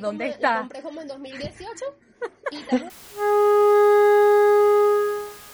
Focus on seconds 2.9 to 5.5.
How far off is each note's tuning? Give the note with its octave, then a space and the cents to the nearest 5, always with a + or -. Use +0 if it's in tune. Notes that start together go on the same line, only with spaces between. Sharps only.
G#4 -5